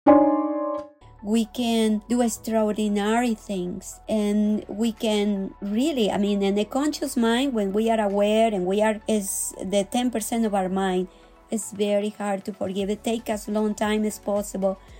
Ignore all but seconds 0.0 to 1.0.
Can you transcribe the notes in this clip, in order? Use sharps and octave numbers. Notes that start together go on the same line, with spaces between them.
D4 D#4 C#5 D5 G#5 C6